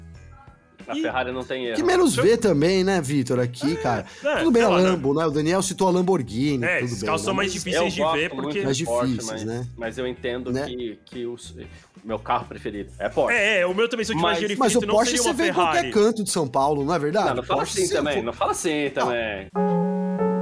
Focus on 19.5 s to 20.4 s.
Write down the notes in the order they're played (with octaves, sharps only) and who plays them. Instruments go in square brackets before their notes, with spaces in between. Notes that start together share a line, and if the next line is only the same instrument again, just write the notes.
[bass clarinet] F#3 [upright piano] G#4
[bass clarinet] F3
F#3
[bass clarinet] F#3 [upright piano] A4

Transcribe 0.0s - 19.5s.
A e... Ferrari não tem erro. Que menos vê também, né, Vitor, aqui, é, cara. É, tudo bem a Lambo, né? O Daniel citou a Lamborghini. É, esses carros são mais difíceis de ver porque. Mais difíceis, mas, né? Mas eu entendo né? que, que o meu carro preferido é Porsche. É, é o meu também, se eu tivesse dinheiro Mas o Porsche você vê em qualquer canto de São Paulo, não é verdade? Não, não fala assim também, for... não fala assim também.